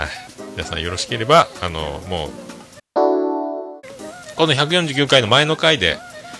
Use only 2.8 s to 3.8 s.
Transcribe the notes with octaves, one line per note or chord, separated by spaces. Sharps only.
D4 E4 F#4 A4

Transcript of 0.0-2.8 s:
皆さんよろしければあのもう